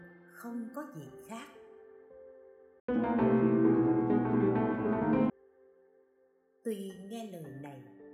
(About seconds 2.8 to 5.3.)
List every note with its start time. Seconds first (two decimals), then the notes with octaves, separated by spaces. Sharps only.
2.88 B3
2.96 A#2
3.04 A#3
3.19 C3 A3
3.41 E3
3.64 B2 G#3
3.87 B2
4.10 B2 G#3
4.25 A3
4.33 B2
4.40 G3
4.55 A2 A3
4.78 A2
4.85 G#3
4.93 A3
5.01 D#3 A#3
5.13 C4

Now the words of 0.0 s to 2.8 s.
không có gì khác.